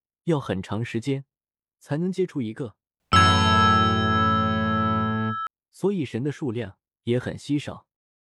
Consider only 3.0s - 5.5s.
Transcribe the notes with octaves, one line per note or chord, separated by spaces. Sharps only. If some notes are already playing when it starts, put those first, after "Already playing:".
F#2 A2 E3 E6 G#6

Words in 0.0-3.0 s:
要很长时间才能结出一个，